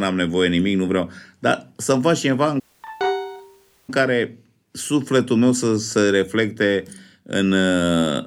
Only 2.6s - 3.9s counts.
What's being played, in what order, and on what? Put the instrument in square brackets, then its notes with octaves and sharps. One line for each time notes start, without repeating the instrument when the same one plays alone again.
[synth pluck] A5
[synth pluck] G4 A#5 [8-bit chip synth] F#5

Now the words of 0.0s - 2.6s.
n-am nevoie nimic, nu vreau... Dar să-mi faci ceva în